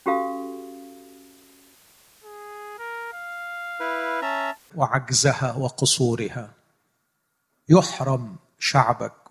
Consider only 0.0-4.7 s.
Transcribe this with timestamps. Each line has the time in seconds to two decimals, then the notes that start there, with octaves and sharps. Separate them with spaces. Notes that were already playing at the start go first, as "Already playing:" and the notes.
0.06 C#4 F#4 G4 A4 F5 D#6
2.24 G#4
2.78 A#4
3.13 F5
3.80 E4 B4
4.22 C#4 E5 A5 A#5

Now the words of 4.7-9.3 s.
وعجزها وقصورها يحرم شعبك